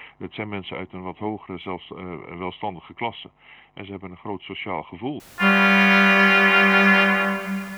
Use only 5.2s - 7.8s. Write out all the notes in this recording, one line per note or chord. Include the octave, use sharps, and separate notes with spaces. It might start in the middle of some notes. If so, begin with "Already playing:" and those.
G3 B3 C#4 F4